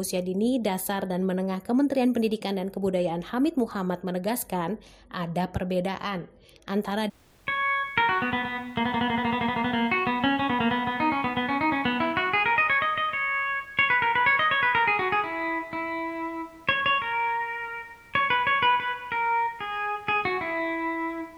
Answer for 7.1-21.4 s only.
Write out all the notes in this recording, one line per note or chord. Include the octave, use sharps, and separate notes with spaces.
C#5
A#4
F#4
B3
B3
B3
A#3
B3
A#3
B3
A#3
B3
A#3
B3
A#3
B3
A#3
B3
A#3
F#4
B3
C#4
C#4
B3
A#3
B3
B3
D#4
C#4
B3
B3
C#4
D#4
C#4
B3
E4
F#4
G#4
A#4
D#5
C#5
D#5
D#5
C#5
C#5
B4
A#4
B4
C#5
D#5
C#5
B4
A#4
G#4
F#4
G#4
E4
E4
C#5
C#5
A#4
C#5
B4
C#5
B4
B4
A#4
G#4
G#4
F#4
E4